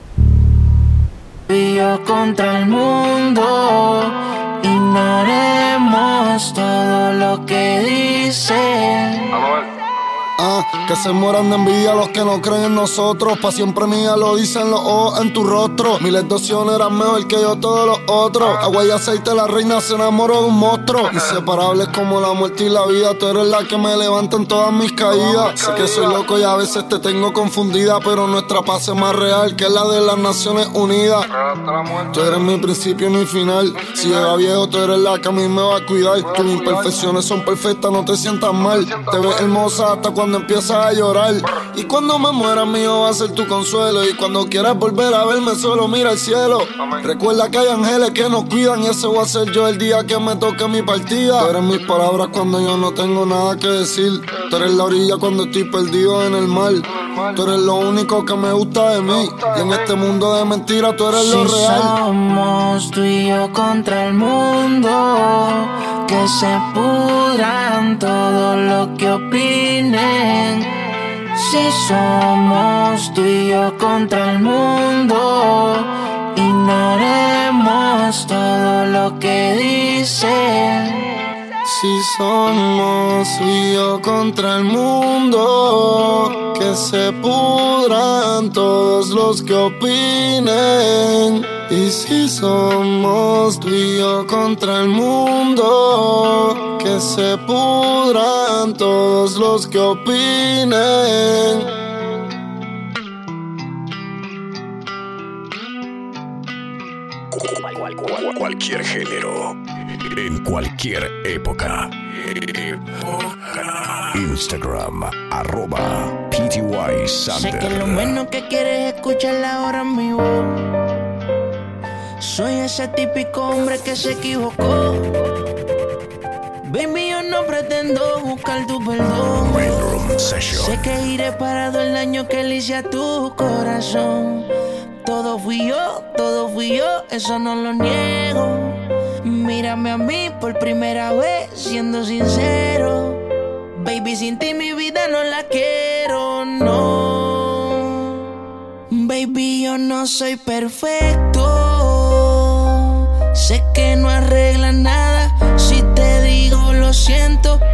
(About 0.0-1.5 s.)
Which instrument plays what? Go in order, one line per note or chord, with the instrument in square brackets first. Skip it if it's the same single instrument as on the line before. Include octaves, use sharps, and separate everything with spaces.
[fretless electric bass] D1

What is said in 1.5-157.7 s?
y yo contra el mundo, ignoremos todo lo que dicen. Ah, que se mueran de envidia los que no creen en nosotros. Pa' siempre mía lo dicen los ojos en tu rostro. Miles de opciones eran mejor que yo todos los otros. Agua y aceite, la reina se enamoró de un monstruo. Inseparables como la muerte y la vida. Tú eres la que me levanta en todas mis caídas. Sé que soy loco y a veces te tengo confundida. Pero nuestra paz es más real que la de las Naciones Unidas. Tú eres mi principio y mi final. Si llega viejo, tú eres la que a mí me va a cuidar. Tus imperfecciones son perfectas, no te sientas mal. Te ves hermosa hasta cuando empiezas a llorar. Y cuando me muera, mío va a ser tu consuelo. Y cuando quieras volver a verme solo, mira el cielo. Recuerda que hay ángeles que nos cuidan. Y ese voy a ser yo el día que me toque mi partida. Tú eres mis palabras cuando yo no tengo nada que decir. Tú eres la orilla cuando estoy perdido en el mar. Tú eres lo único que me gusta de mí. Y en este mundo de mentiras, tú eres lo Si real. somos tú y yo contra el mundo, que se pudran todo lo que opinen. Si somos tú y yo contra el mundo, ignoremos todo lo que dicen. Si somos y yo contra el mundo, que se pudran todos los que opinen. Y si somos tú y yo contra el mundo, que se pudran todos los que opinen. Cual- cual- cualquier género, en cualquier época. Instagram, arroba PTY Sé que lo menos que quieres es escuchar ahora mi voz. Soy ese típico hombre que se equivocó. Baby, yo no pretendo buscar tu perdón. Room Session. Sé que iré parado el daño que le hice a tu corazón. Todo fui yo, todo fui yo, eso no lo niego. Mírame a mí por primera vez, siendo sincero. Baby, sin ti mi vida no la quiero, no. Baby, yo no soy perfecto. Sé que no arregla nada. Si te digo lo siento,